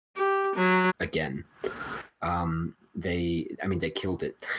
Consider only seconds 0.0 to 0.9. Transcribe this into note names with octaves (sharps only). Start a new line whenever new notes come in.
G4
F#3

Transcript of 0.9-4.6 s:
again. Um, they, I mean, they killed it.